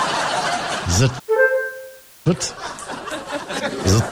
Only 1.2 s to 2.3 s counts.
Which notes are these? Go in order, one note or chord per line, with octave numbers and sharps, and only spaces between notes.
A4
C5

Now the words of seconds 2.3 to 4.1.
pırt. Zırt